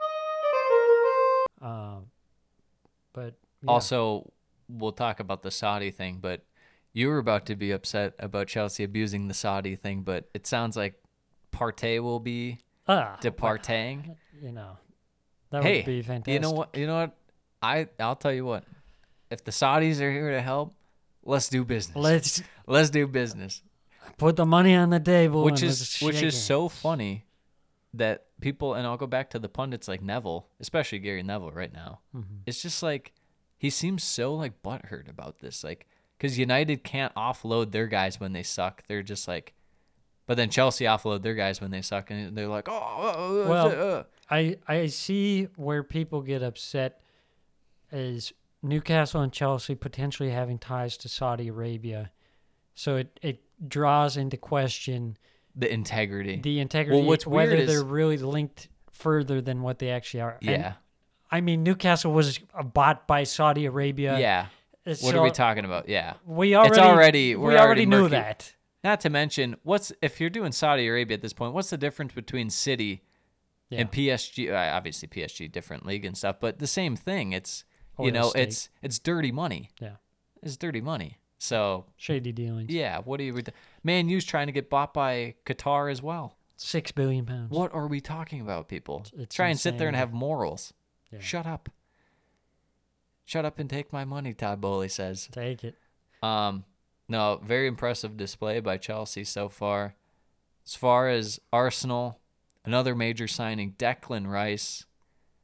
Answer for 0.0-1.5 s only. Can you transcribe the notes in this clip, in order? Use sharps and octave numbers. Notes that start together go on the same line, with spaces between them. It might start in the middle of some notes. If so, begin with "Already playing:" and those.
D#5
D5
C5
A#4
A#4
C5